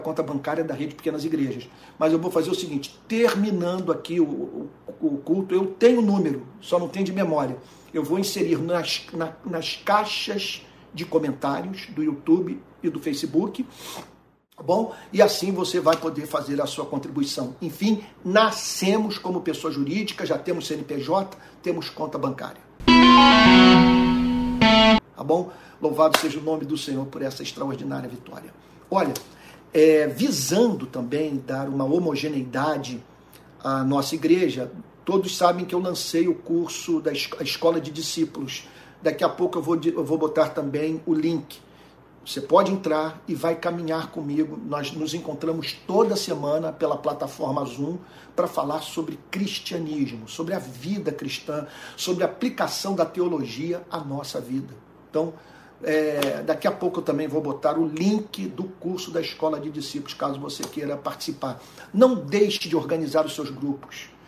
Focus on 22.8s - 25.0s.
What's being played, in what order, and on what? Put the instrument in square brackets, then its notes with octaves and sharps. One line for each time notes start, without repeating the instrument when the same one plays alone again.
[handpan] B3 [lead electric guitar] E4
[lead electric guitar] F4
C#4
A3
[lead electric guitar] F#3 [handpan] B3
[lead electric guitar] A3